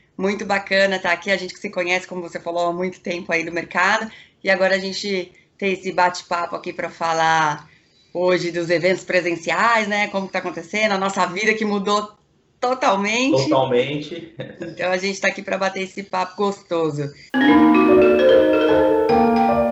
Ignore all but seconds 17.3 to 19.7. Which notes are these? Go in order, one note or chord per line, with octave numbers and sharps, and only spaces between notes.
C4
D4
A#3 D#4
F#4
D5
A4
C5
D#4 A#4
A4
A#4
A4 C5
A#3 G5
G5
D5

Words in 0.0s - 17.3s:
muito bacana estar aqui, a gente que se conhece, como você falou, há muito tempo aí no mercado, e agora a gente tem esse bate-papo aqui para falar hoje dos eventos presenciais, né, como está acontecendo, a nossa vida que mudou Totalmente. Totalmente. Então a gente está aqui para bater esse papo gostoso.